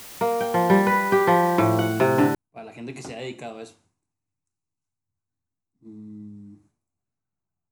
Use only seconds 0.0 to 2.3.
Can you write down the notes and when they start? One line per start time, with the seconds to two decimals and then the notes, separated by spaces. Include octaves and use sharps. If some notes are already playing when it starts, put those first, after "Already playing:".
0.21 A#3
0.41 G5
0.54 F3
0.70 G3
0.87 B4
1.12 G4
1.27 F3
1.58 A2
1.79 F#5
2.00 C3
2.18 D3